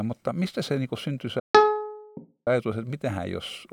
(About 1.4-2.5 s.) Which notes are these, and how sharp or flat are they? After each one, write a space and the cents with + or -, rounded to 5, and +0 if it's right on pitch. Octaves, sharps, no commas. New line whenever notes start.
G#4 +35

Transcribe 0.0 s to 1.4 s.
mutta mistä se niin syntyi se